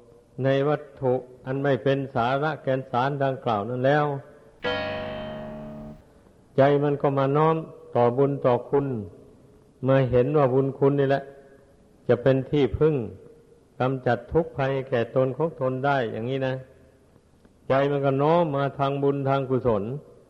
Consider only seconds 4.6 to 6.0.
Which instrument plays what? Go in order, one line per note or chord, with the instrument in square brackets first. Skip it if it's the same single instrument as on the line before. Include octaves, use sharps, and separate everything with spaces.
[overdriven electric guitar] D2 D#5 [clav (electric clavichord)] G2 C#4 [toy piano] B4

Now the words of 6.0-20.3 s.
ใจมันก็มาน้อมต่อบุญต่อคุณมาเห็นว่าบุญคุณนี่แหละจะเป็นที่พึ่งกำจัดทุกข์ภัยแก่ตนของตนได้อย่างนี้นะใจมันก็น้อมมาทางบุญทางกุศล